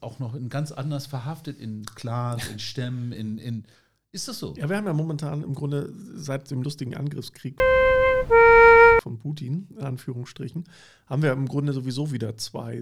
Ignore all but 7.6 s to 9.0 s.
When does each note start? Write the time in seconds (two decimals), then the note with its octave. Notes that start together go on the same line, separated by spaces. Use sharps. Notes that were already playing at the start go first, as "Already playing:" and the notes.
Already playing: C5
8.29 A#4